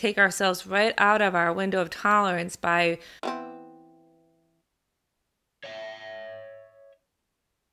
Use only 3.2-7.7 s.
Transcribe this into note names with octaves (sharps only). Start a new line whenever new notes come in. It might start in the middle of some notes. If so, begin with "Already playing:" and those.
E3 B3 C4
C#5 E5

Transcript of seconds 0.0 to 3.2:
take ourselves right out of our window of tolerance by